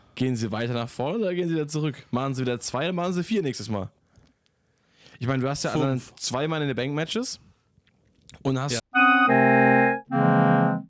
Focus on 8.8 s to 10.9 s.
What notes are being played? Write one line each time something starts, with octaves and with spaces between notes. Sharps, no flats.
C4 C#4 F#5 D#6
C3 A3 C4 A#4 C5 G#5
C#3 E3 F3 G#3 A#3 C4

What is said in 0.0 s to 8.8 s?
Gehen sie weiter nach vorne oder gehen sie wieder zurück? Machen sie wieder zwei oder machen sie vier nächstes Mal? Ich meine, du hast ja Fünf. anderen zwei Mann in den Bank Matches. Und hast Ja.